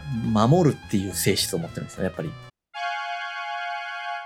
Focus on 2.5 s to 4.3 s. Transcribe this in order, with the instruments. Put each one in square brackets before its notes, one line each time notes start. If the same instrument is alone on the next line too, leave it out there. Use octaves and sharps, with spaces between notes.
[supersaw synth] F5 G#5 C#6 F#6 G6